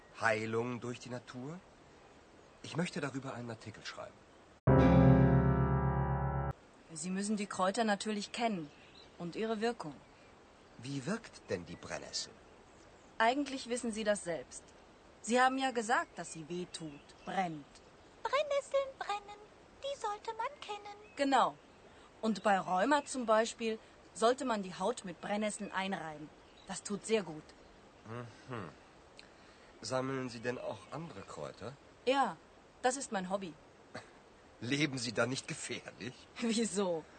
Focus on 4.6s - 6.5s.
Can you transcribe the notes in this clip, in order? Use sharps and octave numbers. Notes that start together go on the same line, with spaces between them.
C#2 C3 F3